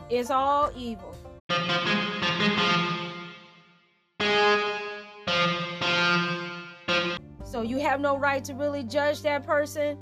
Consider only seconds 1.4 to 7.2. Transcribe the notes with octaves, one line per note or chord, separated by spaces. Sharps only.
F3
F3
G#3
F3
G#3
F3
G#3
F3
F3
F3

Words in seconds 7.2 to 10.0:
So you have no right to really judge that person